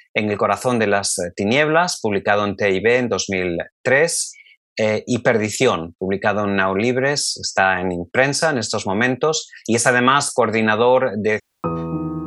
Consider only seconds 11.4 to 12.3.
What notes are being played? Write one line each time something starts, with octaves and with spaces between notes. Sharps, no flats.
E2 D#6
D#3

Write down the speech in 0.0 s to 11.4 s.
En el corazón de las tinieblas, publicado en TIB en 2003, eh, y Perdición, publicado en Now Libres, está en prensa en estos momentos, y es además coordinador de